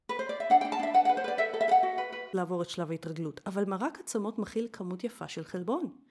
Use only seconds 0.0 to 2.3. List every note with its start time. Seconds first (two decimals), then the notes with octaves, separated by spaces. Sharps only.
0.09 B4
0.19 C5
0.29 D5
0.40 E5
0.50 D4 F#5
0.61 G5
0.65 D4
0.72 A5
0.79 D4 E5
0.94 B4 F#5
1.05 F#5
1.09 B4
1.17 C5
1.24 B4 D5
1.38 A4 E5
1.54 A4
1.61 E5
1.68 A4
1.71 F#5
1.83 F#4
1.98 B4
2.12 B4